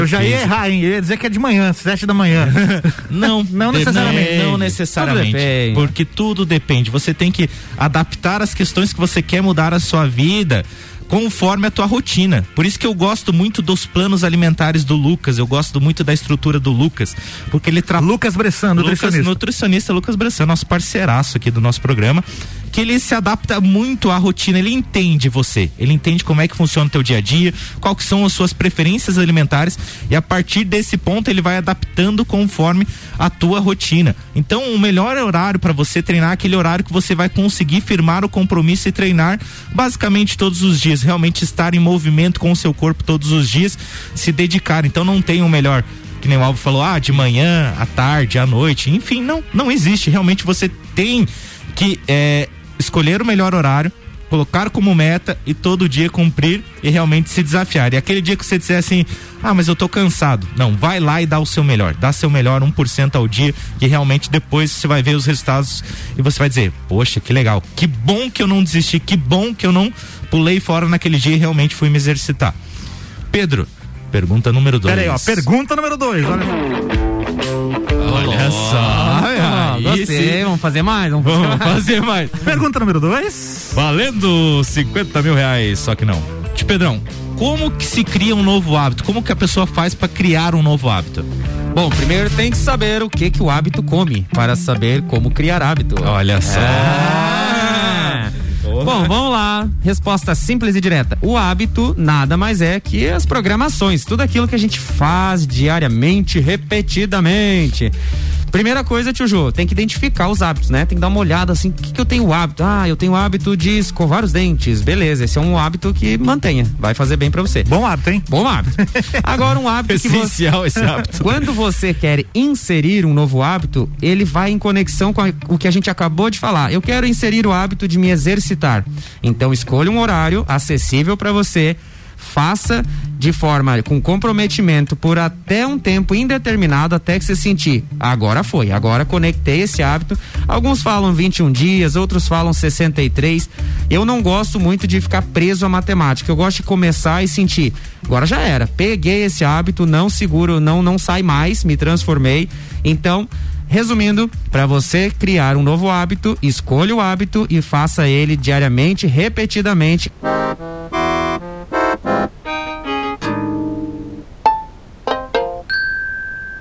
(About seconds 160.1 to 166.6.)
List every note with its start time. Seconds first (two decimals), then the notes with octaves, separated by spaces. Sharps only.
160.24 D#3 G#3 C4 D#4 G4
160.58 E3
160.93 E2 E4 F#4 C6 D6
161.40 F3
161.72 D#4 E4 F#4 A4 C5
162.06 G#2 E3 G3 G#3 C4 F4
162.45 D#4 G5
162.84 C#4 G#4
163.22 A2 D#3 G#3 D4 D#4
164.46 A5
165.07 C4 D#5
165.34 F3 A#4 C5
165.70 G6 G#6